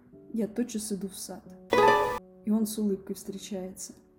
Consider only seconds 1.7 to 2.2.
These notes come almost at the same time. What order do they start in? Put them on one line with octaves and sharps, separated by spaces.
B4 G#4 A5 D5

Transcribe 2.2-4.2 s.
и он с улыбкой встречается.